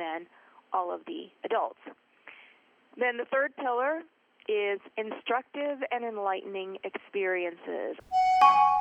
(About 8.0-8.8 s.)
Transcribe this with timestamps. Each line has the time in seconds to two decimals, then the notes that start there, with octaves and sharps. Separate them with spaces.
8.11 F#5
8.41 G#5 C#6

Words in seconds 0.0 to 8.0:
then all of the adults. Then the third pillar is instructive and enlightening experiences.